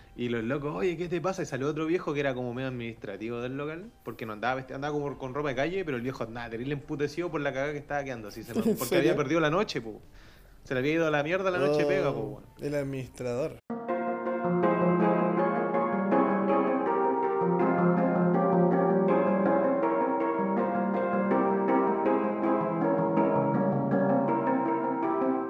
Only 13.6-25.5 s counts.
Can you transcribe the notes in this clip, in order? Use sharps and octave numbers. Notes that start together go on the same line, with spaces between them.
A#3
F4 C5
A#3
F4 C5
F3
G#3 E4 G#4 C5
F3
G#3 E4 G#4 C5
A#3
F4 G#4 C#5
A#3
F4 G#4 C#5
G3
C4 E4 G#4 C#5
G3
C4 E4 G#4 C#5
C4
G4 A#4
C4
G4 A#4
F3
G#3 C4 F4
F3
G#3 C4 F4
F3
A#3 C#4 G4
F3
A#3 C#4 G4
G3
C#4 E4 G#4 C5
G3
C#4 E4 G#4 C5
C4
E4 A#4 C#5
C4
E4 A#4 C#5
G3
A#3 F4 C5
G3
A#3 F4 C5
G3
C4 E4 G4 A#4
G3
C4 E4 G4 A#4
G#3
C4 E4 G#4 C5
G#3
C4 E4 G#4 C5
E3
G#3 C#4 E4 A#4
E3
G#3 C#4 E4 A#4
C#3
G3 A#3 C#4
C#3
G3 A#3 C#4
C4
E4 A#4
C4
E4 A#4
C4
E4 G4
C4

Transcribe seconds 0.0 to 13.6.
Y los locos, oye, ¿qué te pasa? Y salió otro viejo que era como medio administrativo del local, porque no andaba andaba como con ropa de calle, pero el viejo andaba terrible emputecido por la cagada que estaba quedando. Así, se lo- ¿En porque había perdido la noche, pues. Se le había ido a la mierda la noche Oh, pega, pues, weón. El administrador.